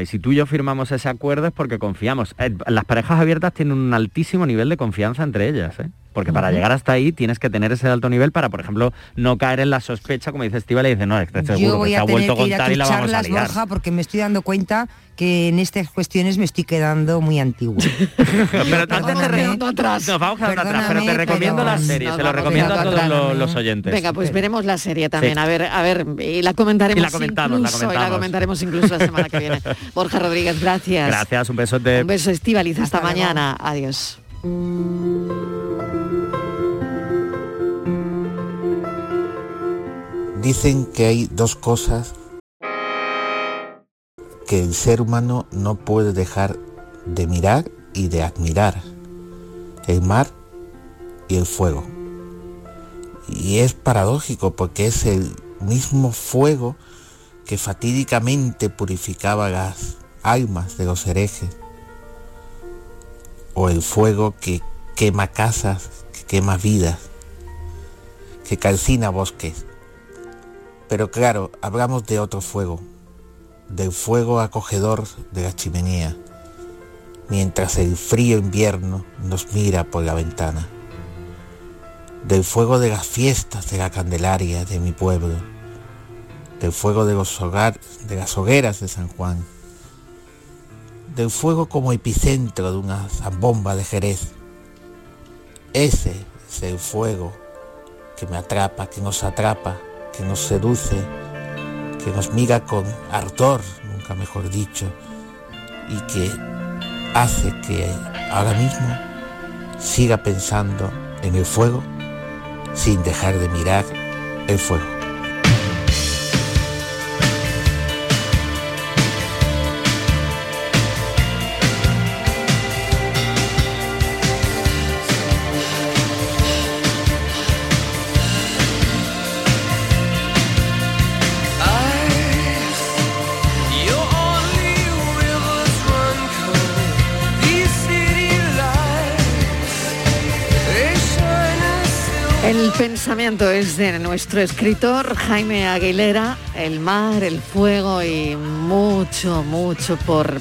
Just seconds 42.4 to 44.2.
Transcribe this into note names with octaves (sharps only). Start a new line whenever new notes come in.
B2 E3 G3 G#3 C4 D#5